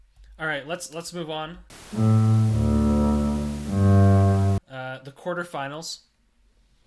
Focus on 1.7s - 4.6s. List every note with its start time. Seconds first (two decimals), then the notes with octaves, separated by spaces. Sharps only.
1.95 A2
2.52 D2
3.70 G2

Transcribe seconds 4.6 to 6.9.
Uh, the quarterfinals.